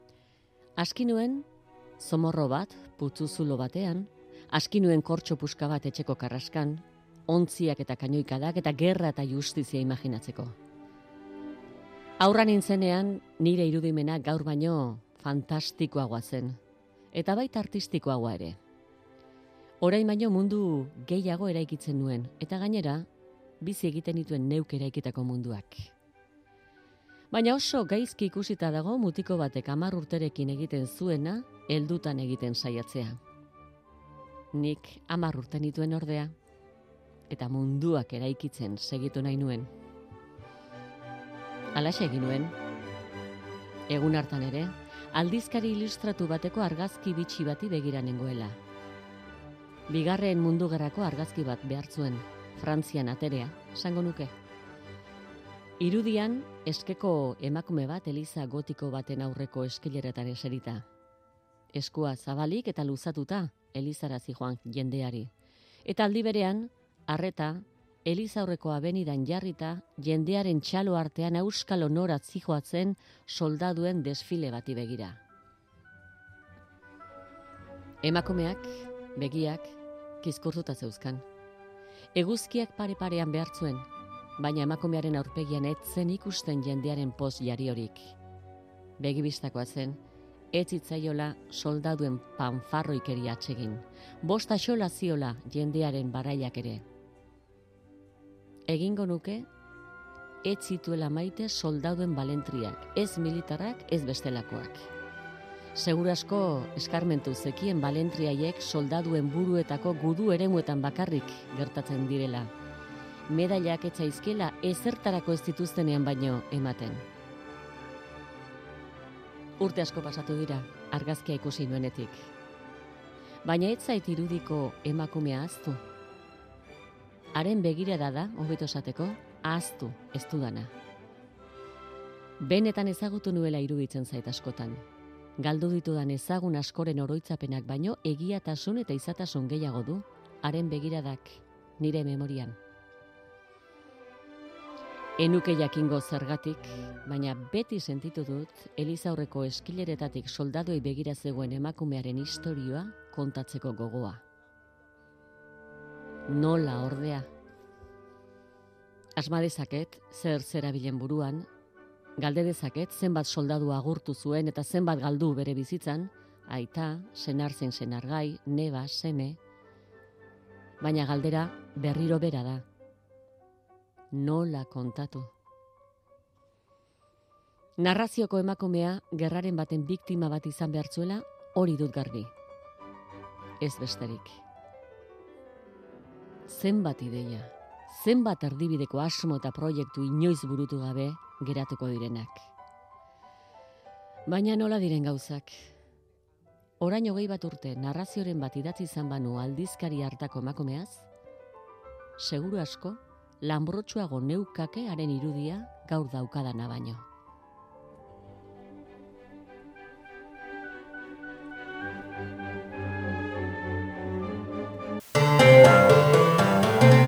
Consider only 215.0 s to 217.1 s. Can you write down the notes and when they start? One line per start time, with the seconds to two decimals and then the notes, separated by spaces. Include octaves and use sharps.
215.15 D3 D4
215.39 C3 C4
215.64 G2 G3
215.89 D3
216.14 E3
216.38 G2 G3
216.63 A2 A3
216.81 C3 C4
216.91 C4